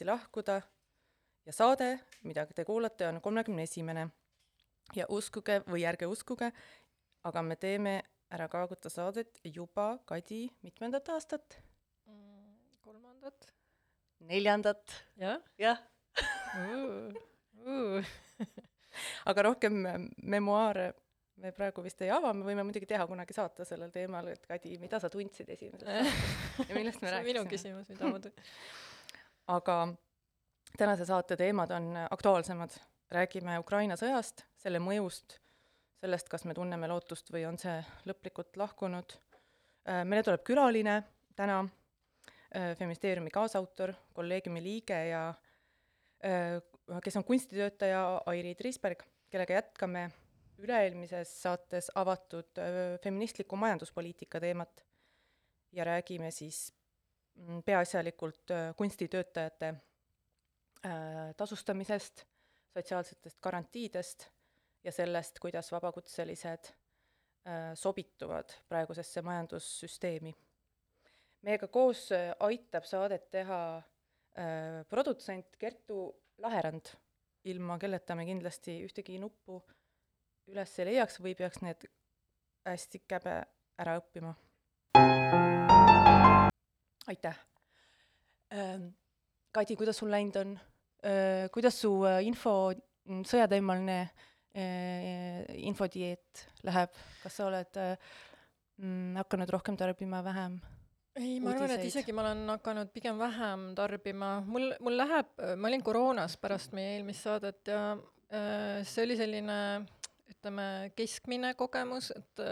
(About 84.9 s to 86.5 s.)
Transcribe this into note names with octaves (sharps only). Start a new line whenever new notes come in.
C3 G#5
F3
G1 A#5
A5
G1 G#5
C6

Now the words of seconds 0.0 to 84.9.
lahkuda ja saade, mida te kuulate, on kolmekümne esimene. ja uskuge või ärge uskuge, aga me teeme Ära kaaguta saadet juba, Kadi, mitmendat aastat? kolmandat. neljandat. jah? jah aga rohkem memuaare me praegu vist ei ava, me võime muidugi teha kunagi saate sellel teemal, et Kadi, mida sa tundsid esimeses saates ja millest me rääkisime? minu küsimus, mida ma tun-. aga tänase saate teemad on aktuaalsemad. räägime Ukraina sõjast, selle mõjust, sellest, kas me tunneme lootust või on see lõplikult lahkunud. meile tuleb külaline täna, Feministeeriumi kaasautor, kolleegiumi liige ja kes on kunstitöötaja Airi Triisberg, kellega jätkame üle-eelmises saates avatud feministliku majanduspoliitika teemat ja räägime siis mm, peaasjalikult kunstitöötajate tasustamisest, sotsiaalsetest garantiidest ja sellest, kuidas vabakutselised sobituvad praegusesse majandussüsteemi. meiega koos aitab saadet teha produtsent Kertu Laherand, ilma kelleta me kindlasti ühtegi nuppu üles ei leiaks või peaks need hästi käbe ära õppima.